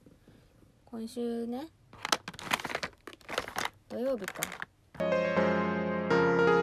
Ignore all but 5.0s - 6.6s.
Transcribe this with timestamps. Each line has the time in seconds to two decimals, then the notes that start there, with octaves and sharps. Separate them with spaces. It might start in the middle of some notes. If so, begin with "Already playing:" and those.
Already playing: F#2 F3 G#3 C#5 D#5
5.12 C5
5.25 C#5
5.36 F#2 F3 G#3 C5
6.10 F2 C#3 F3 A#4
6.39 A#4
6.47 G#4